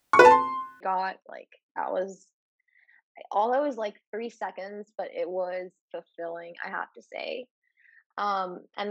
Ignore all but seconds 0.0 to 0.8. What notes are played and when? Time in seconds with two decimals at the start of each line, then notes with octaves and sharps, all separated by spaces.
0.13 C#6
0.19 B4
0.25 A5
0.31 C6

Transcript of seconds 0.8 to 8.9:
got, like that was although it was like three seconds, but it was fulfilling, I have to say. Um, and